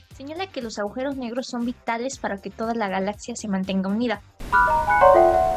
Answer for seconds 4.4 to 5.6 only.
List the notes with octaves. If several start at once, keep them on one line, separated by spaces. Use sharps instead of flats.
B5 D6 F6 F#6
D#5 A#5
G#5 B5 F#6 C#7
C#5 D5 F#5 A#5 C6 C#6
F4 A4 E5 F#5 G5
E5 F#5